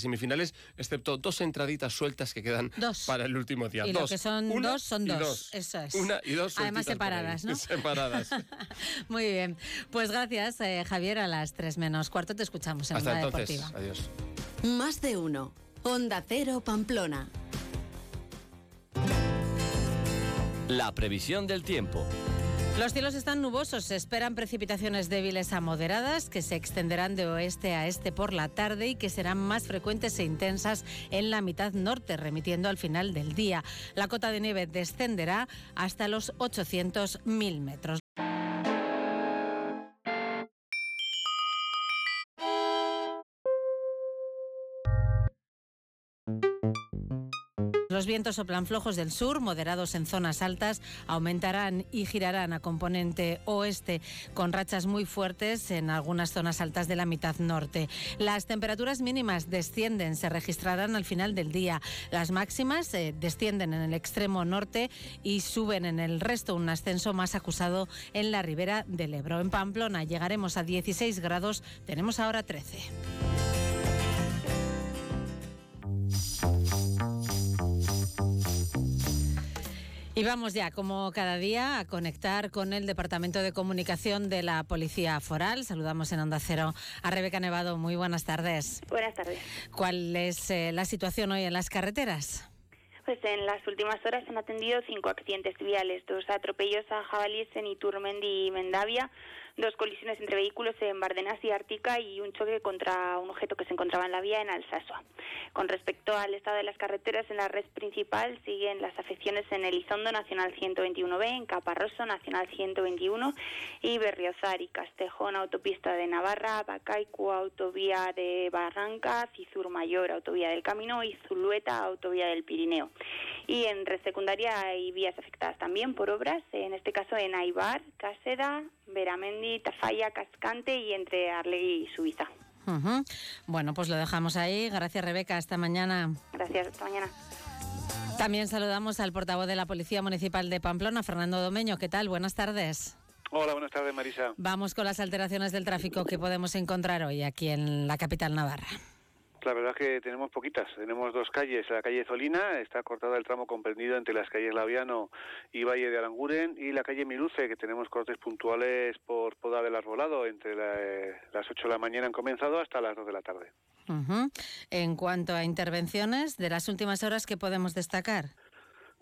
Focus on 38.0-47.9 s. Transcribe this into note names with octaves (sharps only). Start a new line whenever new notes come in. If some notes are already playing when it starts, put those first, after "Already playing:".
A2 F3 D#4 A5
A3 C4 G#4 D5 E5 G#5
A#3 G4 A4 F5
D7
G7
F#7
D#6
D#6
F#7
D#6
D7
B6
E4 G#4 G5
C5
G#1 G2 A#2
A2
G4
A2
D6
G1
C3
D#6
G#2
G#4